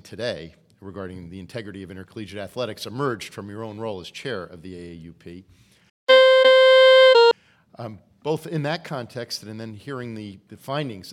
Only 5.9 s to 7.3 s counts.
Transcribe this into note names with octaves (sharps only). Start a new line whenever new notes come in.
C5
C5
A#4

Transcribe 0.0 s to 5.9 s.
today regarding the integrity of intercollegiate athletics emerged from your own role as chair of the AAUP.